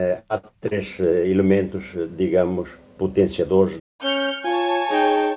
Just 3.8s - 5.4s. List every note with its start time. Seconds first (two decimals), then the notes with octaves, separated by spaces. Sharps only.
4.03 C#4 F6 G6 C#7
4.44 F4 C#5 G#5 A5
4.90 D#4 G#4 G5